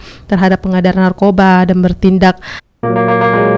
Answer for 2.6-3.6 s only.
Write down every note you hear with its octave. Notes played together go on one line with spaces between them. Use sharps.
A#2 A#3
F#3
A#3
A#3
A#3
A#2 F#3 G#3